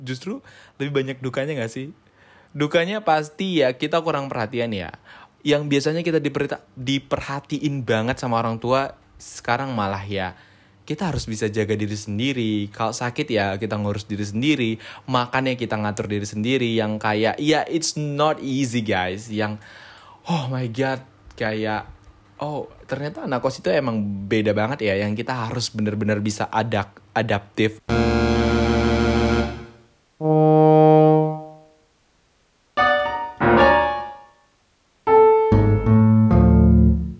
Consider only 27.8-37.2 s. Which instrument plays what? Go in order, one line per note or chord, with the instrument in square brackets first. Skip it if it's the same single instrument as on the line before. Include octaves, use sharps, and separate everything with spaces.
[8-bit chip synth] D2 A#2
[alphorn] D#3
[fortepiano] D5 F#5 D#6
A#5
G#1 D2 A#2
C#5 D5 G#5 A#5
[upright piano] A4
[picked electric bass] G1 G#2
A2
D2 A2 F3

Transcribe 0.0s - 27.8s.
justru lebih banyak dukanya gak sih? Dukanya pasti ya kita kurang perhatian ya. Yang biasanya kita diperhatiin banget sama orang tua sekarang malah ya kita harus bisa jaga diri sendiri. Kalau sakit ya kita ngurus diri sendiri. Makannya kita ngatur diri sendiri. Yang kayak ya it's not easy guys. Yang oh my god kayak oh ternyata anak kos itu emang beda banget ya yang kita harus bener-bener bisa adapt adaptif